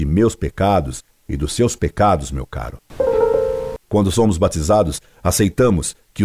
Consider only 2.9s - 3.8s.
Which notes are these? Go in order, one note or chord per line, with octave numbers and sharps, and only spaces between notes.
C5
A#4
A4
A#4
C5